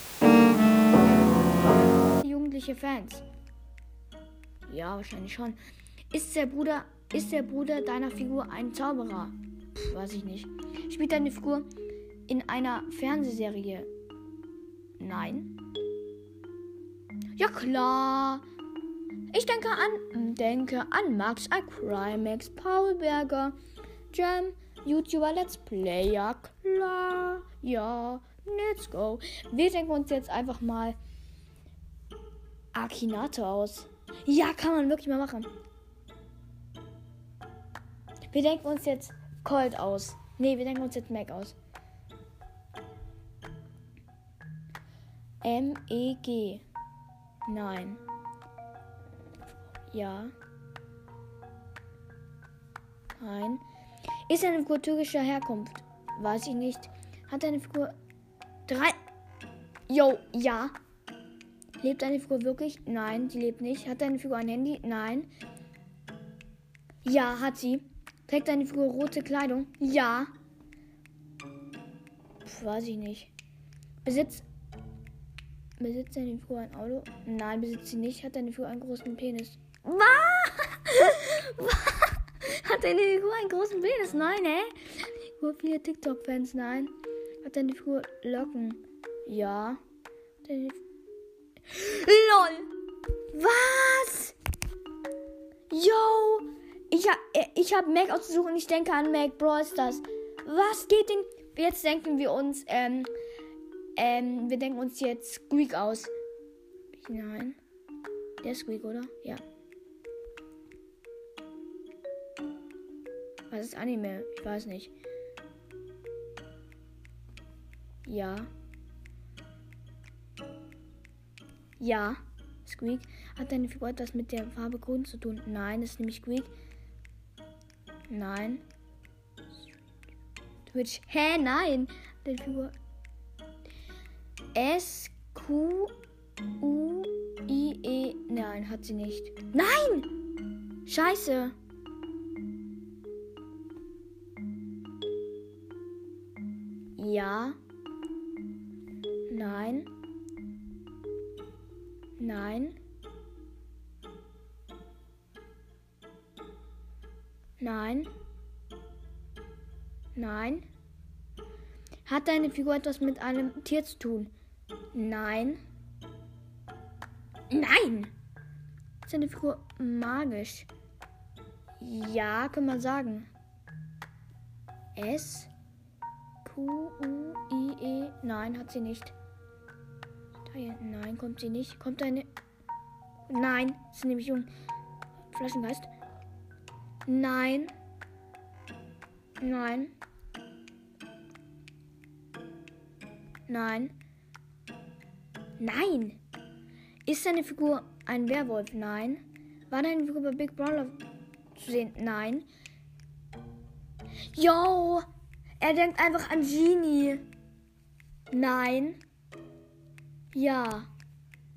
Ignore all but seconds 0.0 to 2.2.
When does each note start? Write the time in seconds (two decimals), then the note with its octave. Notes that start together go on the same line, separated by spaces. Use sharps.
0.21 D#2 D3 G3 A#3
0.57 A3
0.93 E1 E2 C#3 F#3 B3
1.29 F3
1.65 F#1 F#2 C#3 F#3 A#3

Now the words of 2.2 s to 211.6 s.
jugendliche Fans? Ja, wahrscheinlich schon. Ist der Bruder, ist der Bruder deiner Figur ein Zauberer? Pff, weiß ich nicht. Spielt deine Figur in einer Fernsehserie? Nein. Ja klar. Ich denke an, denke an Max, Crimex, Paul Berger, Jam, YouTuber, Let's Player, klar, ja, let's go. Wir denken uns jetzt einfach mal Akinato aus. Ja, kann man wirklich mal machen. Wir denken uns jetzt Colt aus. Ne, wir denken uns jetzt Mac aus. M-E-G. Nein. Ja. Nein. Ist eine Figur türkischer Herkunft? Weiß ich nicht. Hat eine Figur drei. Jo, ja. Lebt eine Figur wirklich? Nein, sie lebt nicht. Hat eine Figur ein Handy? Nein. Ja, hat sie. Trägt eine Figur rote Kleidung? Ja. Puh, weiß ich nicht. Besitzt. Besitzt eine Figur ein Auto? Nein, besitzt sie nicht. Hat eine Figur einen großen Penis? Hat deine Figur einen großen Penis? Nein, hä? Figur viele TikTok-Fans? Nein. Hat deine Figur Locken? Ja. Deine... LOL! Was? Yo! Ich hab, ich hab Mac ausgesucht und ich denke an Mac Brawl Stars. Was geht denn? Jetzt denken wir uns, ähm, ähm, wir denken uns jetzt Squeak aus. Nein. Der Squeak, oder? Ja. Was ist Anime? Ich weiß nicht. Ja. Ja. Squeak. Hat deine Figur etwas mit der Farbe grün zu tun? Nein, das ist nämlich Squeak. Nein. Twitch. Hä? Nein. Deine Figur. S Q U I E. Nein, hat sie nicht. Nein! Scheiße. Ja. Nein. Nein. Nein. Nein. Hat deine Figur etwas mit einem Tier zu tun? Nein. Nein! Ist deine Figur magisch? Ja, kann man sagen. S. Q-U-I-E. Nein, hat sie nicht. Nein, kommt sie nicht. Kommt eine. Nein, ist nämlich jung. Flaschengeist. Nein. Nein. Nein. Nein. Ist deine Figur ein Werwolf? Nein. War deine Figur bei Big Brother zu sehen? Nein. Yo! Er denkt einfach an Genie. Nein. Ja.